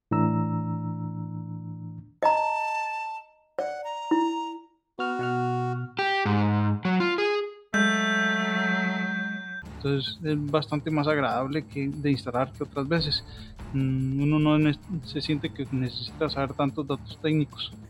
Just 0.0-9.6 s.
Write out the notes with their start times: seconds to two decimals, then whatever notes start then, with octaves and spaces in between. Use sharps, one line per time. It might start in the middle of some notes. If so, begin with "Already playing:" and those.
0.11 A2 E3 D4 A#5 E6
2.23 D#5 A5 A#5
3.59 D5 F#5
3.84 A#5
4.11 E4
4.99 B3 F#4 F6
5.19 B2 F#5 F6
5.99 G4
6.26 G#2
6.85 F#3
7.00 F4
7.18 G#4
7.74 F#3 G#3 A3 G6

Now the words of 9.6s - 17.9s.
Entonces es bastante más agradable que de instalar que otras veces. Mm, uno no se siente que necesita saber tantos datos técnicos.